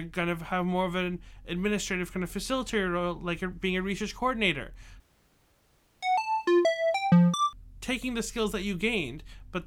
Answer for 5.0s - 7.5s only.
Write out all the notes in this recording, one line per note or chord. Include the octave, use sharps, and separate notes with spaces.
F#5
A5
F4
E5
G5
F3
D6